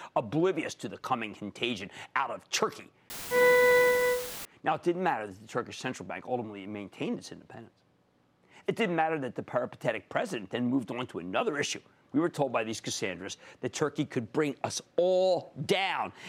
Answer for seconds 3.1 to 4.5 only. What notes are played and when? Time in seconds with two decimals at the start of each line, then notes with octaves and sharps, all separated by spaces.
3.33 B4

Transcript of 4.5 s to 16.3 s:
Now, it didn't matter that the Turkish central bank ultimately maintained its independence. It didn't matter that the peripatetic president then moved on to another issue. We were told by these Cassandras that Turkey could bring us all down